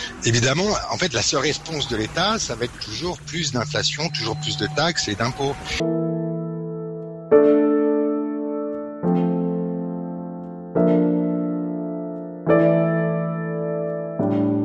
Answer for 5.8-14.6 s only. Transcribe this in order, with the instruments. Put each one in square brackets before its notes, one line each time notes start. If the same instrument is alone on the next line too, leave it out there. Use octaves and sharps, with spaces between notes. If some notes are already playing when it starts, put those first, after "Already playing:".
Already playing: [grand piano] E3 A#3 E4 A4
A3 D4 A4 D5
F3 A3 C4
F3 A#3 D4 A4 E5
E3 A3 E4 A4 D5
A2 G3 D4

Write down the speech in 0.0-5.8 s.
évidemment, en fait, la seule réponse de l'État, ça va être toujours plus d'inflation, toujours plus de taxes et d'impôts